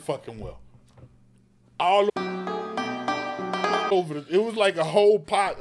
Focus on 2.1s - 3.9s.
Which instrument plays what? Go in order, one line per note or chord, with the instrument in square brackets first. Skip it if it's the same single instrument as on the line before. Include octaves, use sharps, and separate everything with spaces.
[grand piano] F#3 [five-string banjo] G4
[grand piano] A3 [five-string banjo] G#4
[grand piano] B2 [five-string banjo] G4
[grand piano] D4 [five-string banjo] G4
[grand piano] F#3
[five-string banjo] G4
[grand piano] A3 [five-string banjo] G#4
[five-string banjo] G4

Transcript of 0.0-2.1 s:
fucking well. All